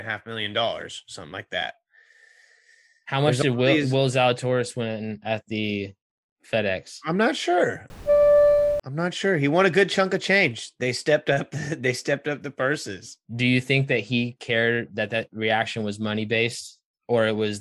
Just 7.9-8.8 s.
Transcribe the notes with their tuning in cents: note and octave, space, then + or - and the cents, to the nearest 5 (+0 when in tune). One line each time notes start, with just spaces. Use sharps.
D5 -5